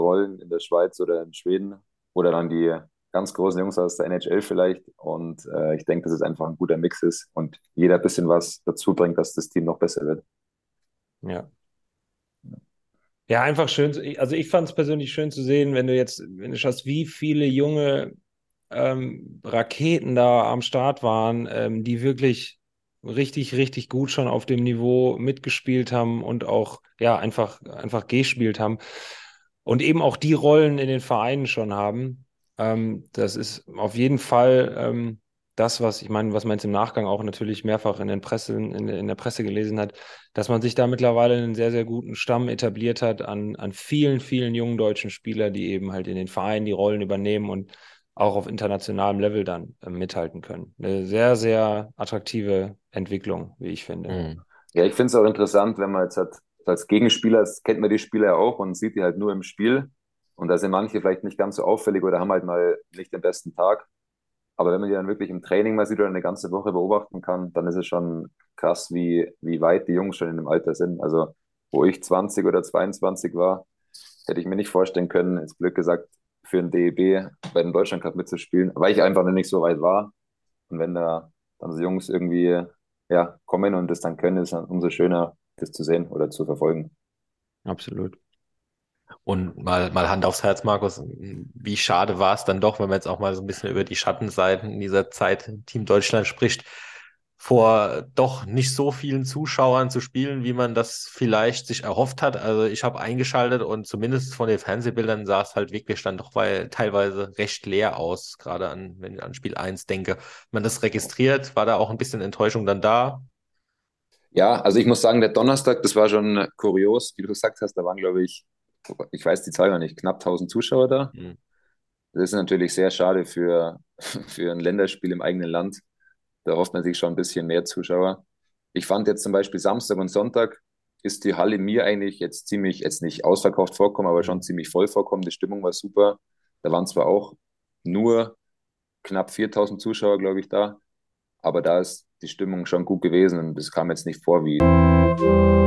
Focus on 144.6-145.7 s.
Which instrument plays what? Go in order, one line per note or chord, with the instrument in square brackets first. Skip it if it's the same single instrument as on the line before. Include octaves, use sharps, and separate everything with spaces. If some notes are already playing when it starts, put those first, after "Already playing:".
Already playing: [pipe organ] E2 E3 C4 E4 C5
E2 E3 G3 C5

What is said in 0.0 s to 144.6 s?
Rollen in der Schweiz oder in Schweden oder dann die ganz großen Jungs aus der NHL vielleicht. Und äh, ich denke, dass es einfach ein guter Mix ist und jeder ein bisschen was dazu bringt, dass das Team noch besser wird. Ja. Ja, einfach schön. Also ich fand es persönlich schön zu sehen, wenn du jetzt, wenn du schaust, wie viele junge ähm, Raketen da am Start waren, ähm, die wirklich richtig, richtig gut schon auf dem Niveau mitgespielt haben und auch, ja, einfach, einfach gespielt haben. Und eben auch die Rollen in den Vereinen schon haben. Ähm, das ist auf jeden Fall, ähm, das, was ich meine, was man jetzt im Nachgang auch natürlich mehrfach in, den Presse, in, in, der Presse gelesen hat, dass man sich da mittlerweile einen sehr, sehr guten Stamm etabliert hat an, an vielen, vielen jungen deutschen Spielern, die eben halt in den Vereinen die Rollen übernehmen und auch auf internationalem Level dann äh, mithalten können. Eine sehr, sehr attraktive Entwicklung, wie ich finde. Mhm. Ja, ich finde es auch interessant, wenn man jetzt hat, als Gegenspieler, kennt man die Spieler ja auch und sieht die halt nur im Spiel. Und da sind manche vielleicht nicht ganz so auffällig oder haben halt mal nicht den besten Tag. Aber wenn man die dann wirklich im Training mal sieht oder eine ganze Woche beobachten kann, dann ist es schon krass, wie, wie weit die Jungs schon in dem Alter sind. Also, wo ich 20 oder 22 war, hätte ich mir nicht vorstellen können, ins Glück gesagt, für den DEB bei dem Deutschland Cup mitzuspielen, weil ich einfach noch nicht so weit war. Und wenn da dann so Jungs irgendwie ja, kommen und das dann können, ist es umso schöner, das zu sehen oder zu verfolgen. Absolut. Und mal, mal Hand aufs Herz, Markus, wie schade war es dann doch, wenn man jetzt auch mal so ein bisschen über die Schattenseiten dieser Zeit Team Deutschland spricht, vor doch nicht so vielen Zuschauern zu spielen, wie man das vielleicht sich erhofft hat. Also ich habe eingeschaltet und zumindest von den Fernsehbildern sah es halt wirklich dann doch weil teilweise recht leer aus, gerade an, wenn ich an Spiel 1 denke. Man das registriert, war da auch ein bisschen Enttäuschung dann da? Ja, also ich muss sagen, der Donnerstag, das war schon kurios, wie du gesagt hast, da waren, glaube ich, ich weiß die Zahl gar nicht, knapp 1000 Zuschauer da. Mhm. Das ist natürlich sehr schade für, für ein Länderspiel im eigenen Land da hofft man sich schon ein bisschen mehr Zuschauer. Ich fand jetzt zum Beispiel Samstag und Sonntag ist die Halle mir eigentlich jetzt ziemlich, jetzt nicht ausverkauft vorkommen, aber schon ziemlich voll vorkommen. Die Stimmung war super. Da waren zwar auch nur knapp 4000 Zuschauer, glaube ich, da, aber da ist die Stimmung schon gut gewesen und es kam jetzt nicht vor wie